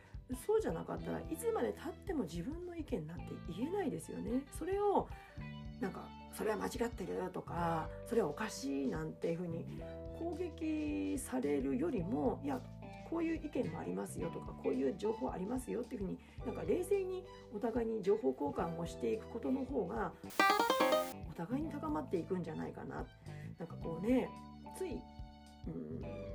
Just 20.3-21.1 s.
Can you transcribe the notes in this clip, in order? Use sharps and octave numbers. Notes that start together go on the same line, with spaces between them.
G4
G#4
A#4
C5
F3 C4 D#4 C#5
D#5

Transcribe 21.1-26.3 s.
お互いに高まっていくんじゃないかな。なんかこうねついうん